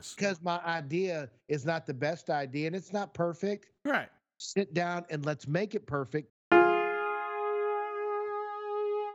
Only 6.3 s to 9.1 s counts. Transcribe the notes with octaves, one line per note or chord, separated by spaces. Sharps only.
F4 G#4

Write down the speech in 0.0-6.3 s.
Just because my idea is not the best idea and it's not perfect, right. sit down and let's make it perfect.